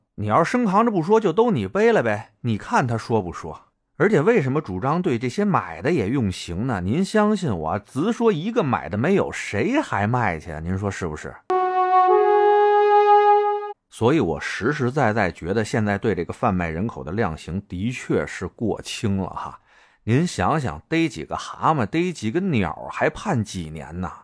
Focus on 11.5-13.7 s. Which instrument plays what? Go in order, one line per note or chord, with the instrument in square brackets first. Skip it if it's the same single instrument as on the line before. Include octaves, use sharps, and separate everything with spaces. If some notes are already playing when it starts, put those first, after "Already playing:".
Already playing: [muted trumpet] F#4
G#4